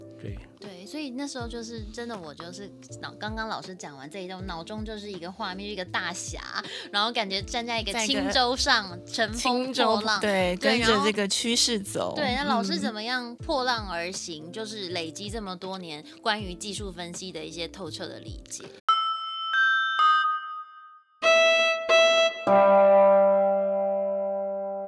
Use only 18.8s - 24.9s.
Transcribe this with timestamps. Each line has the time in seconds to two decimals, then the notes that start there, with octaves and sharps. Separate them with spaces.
18.89 E6
19.53 G6
19.99 D#6
21.24 E5
21.90 E5
22.47 G3 E5 F5 G5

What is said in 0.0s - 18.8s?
对。对，所以那时候就是真的，我就是脑刚刚老师讲完这一段，脑中就是一个画面，一个大侠，然后感觉站在一个轻舟上，乘风破浪，对，跟着这个趋势走。对，那老师怎么样破浪而行？嗯、就是累积这么多年关于技术分析的一些透彻的理解。